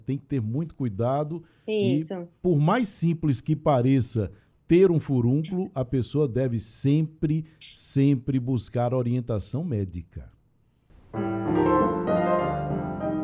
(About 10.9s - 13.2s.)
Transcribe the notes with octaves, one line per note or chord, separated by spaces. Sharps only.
A2 G3
D#2 D3 F3
G4 A#4
A4 C5
G2 F3
G2 F3 D#5
F5
C5 D#5
D2 D3 G3 D5 F5
F2 C3 G3
D#3 G3 D#5 G5